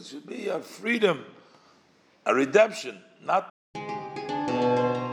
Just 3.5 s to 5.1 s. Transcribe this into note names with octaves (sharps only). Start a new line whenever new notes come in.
G#3
G4
G#4
D4
B2
F#4
C5
A#5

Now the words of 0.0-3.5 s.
should be a freedom, a redemption not